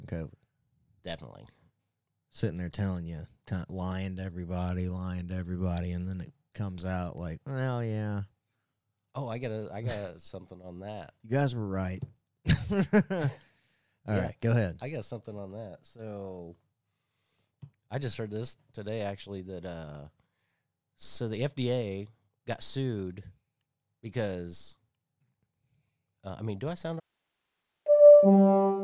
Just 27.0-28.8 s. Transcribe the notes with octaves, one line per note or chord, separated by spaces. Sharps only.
D5
G3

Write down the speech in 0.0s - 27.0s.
COVID. Definitely. Sitting there telling you, t- lying to everybody, lying to everybody. And then it comes out like, well, yeah, Oh, I got a, I got something on that. you guys were right. All right, Yeah. go ahead. I got something on that. So, I just heard this today actually that uh, so the FDA got sued because, uh, I mean, do I sound